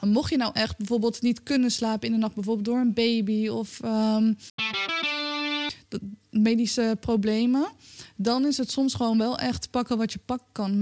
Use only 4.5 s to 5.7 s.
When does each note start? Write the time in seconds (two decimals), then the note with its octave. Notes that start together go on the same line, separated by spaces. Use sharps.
4.59 A3
4.74 G3
4.89 E4
5.03 D4